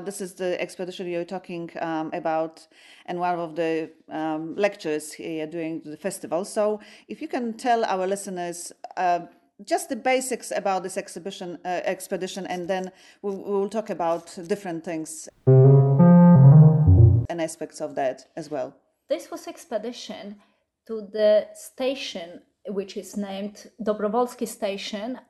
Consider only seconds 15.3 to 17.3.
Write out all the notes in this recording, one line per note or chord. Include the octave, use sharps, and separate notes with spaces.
C3
C#3
F3
C3
C#3
D#3
F#2
A#2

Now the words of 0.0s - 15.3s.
this is the expedition you're talking um, about, and one of the um, lectures here during the festival. So if you can tell our listeners. Uh, just the basics about this exhibition uh, expedition, and then we'll, talk about different things